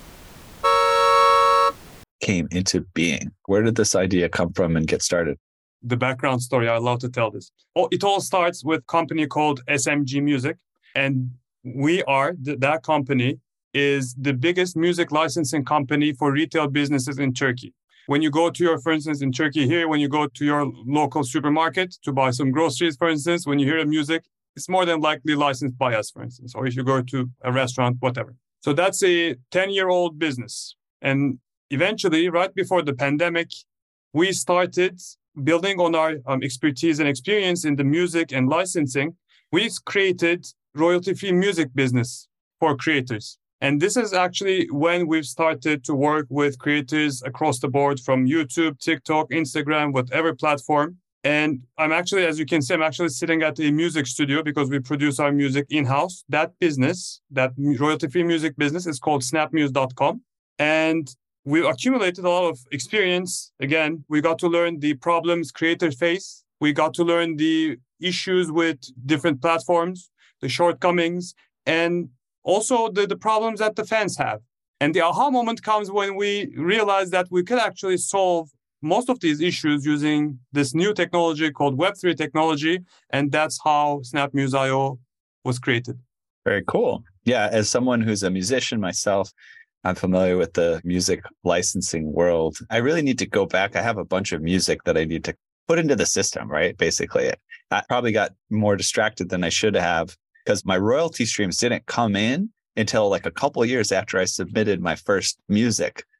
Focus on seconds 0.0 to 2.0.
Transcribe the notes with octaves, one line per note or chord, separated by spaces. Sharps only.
A#4 C#5 C#6 E6